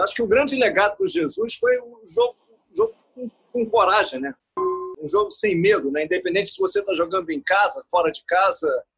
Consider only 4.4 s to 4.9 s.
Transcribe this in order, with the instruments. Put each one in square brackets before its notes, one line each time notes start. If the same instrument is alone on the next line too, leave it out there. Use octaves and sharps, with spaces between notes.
[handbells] F#4 C6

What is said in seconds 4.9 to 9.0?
Um jogo sem medo, né? Independente se você está jogando em casa, fora de casa,